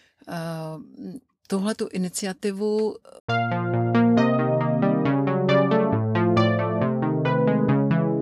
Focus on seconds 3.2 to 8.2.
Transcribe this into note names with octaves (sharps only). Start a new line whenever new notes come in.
A#2 F5
F3
A#2
A#3
C3 D#5
D#3
A#3
G3
C#3
F#3
C#3 D5
A3
A2
F3
A2 D5
A3
C3
D#3
C3 B4
G#3
C#3
E3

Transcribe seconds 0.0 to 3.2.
uh, tuhle tu iniciativu